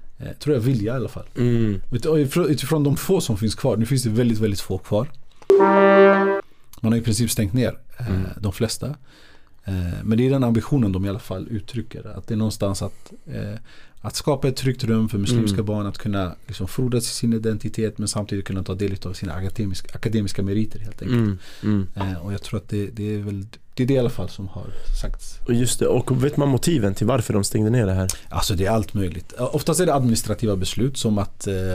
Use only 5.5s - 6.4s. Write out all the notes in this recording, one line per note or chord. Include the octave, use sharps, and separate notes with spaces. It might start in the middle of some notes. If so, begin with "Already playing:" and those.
Already playing: G4
G3 E4
D5
G4
D5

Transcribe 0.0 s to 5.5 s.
eh, tror jag vilja i alla fall. Mm. Utifrån, utifrån de få som finns kvar, nu finns det väldigt, väldigt få kvar.